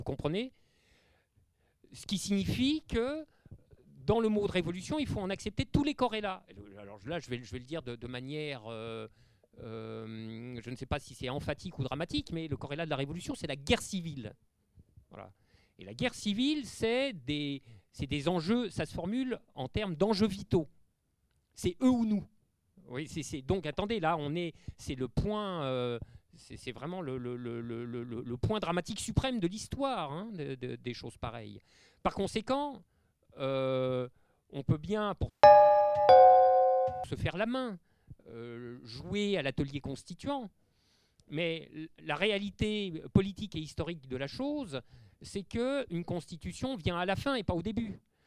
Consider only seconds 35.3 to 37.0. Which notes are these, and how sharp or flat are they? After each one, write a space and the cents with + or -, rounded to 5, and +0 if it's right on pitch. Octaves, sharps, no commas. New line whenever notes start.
D5 +25 G#5 +0
C5 +0 F#5 +0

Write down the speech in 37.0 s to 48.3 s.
se faire la main, euh, jouer à l'atelier constituant, mais la réalité politique et historique de la chose, c'est qu'une constitution vient à la fin et pas au début.